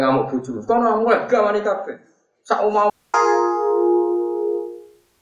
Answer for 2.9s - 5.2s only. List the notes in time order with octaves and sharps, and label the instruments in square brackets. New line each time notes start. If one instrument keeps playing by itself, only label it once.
[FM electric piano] F4 G#4 A#4